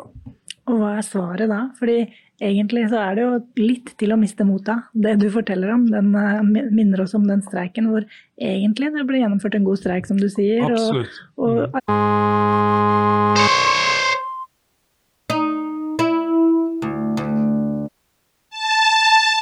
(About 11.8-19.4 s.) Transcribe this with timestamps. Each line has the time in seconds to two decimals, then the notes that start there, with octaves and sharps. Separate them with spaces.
11.88 G#2 G#3 C6
13.36 C5 C#5
15.30 D#4
15.99 E4
16.82 D2
17.17 D2
18.50 A5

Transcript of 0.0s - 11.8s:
da. Og hva er svaret da? Fordi egentlig så er det jo litt til å miste motet. Det du forteller om, den uh, minner oss om den streiken hvor egentlig det ble gjennomført en god streik, som du sier. Og, og mm.